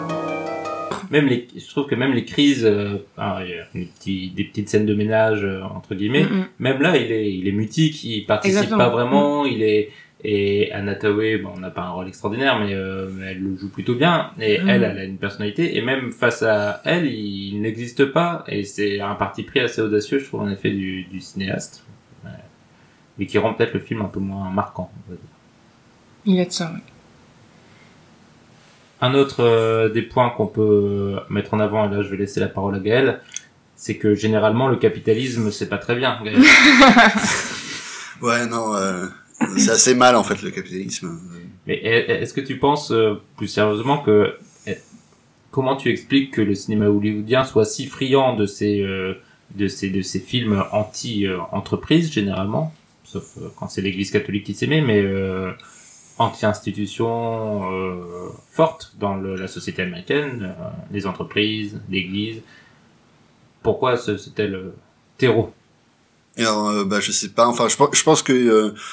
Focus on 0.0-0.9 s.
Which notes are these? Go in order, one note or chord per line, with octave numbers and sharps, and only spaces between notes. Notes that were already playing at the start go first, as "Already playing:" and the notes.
Already playing: G2 E3 A#3 D#4 C#5
D#5
G5
E5
D#5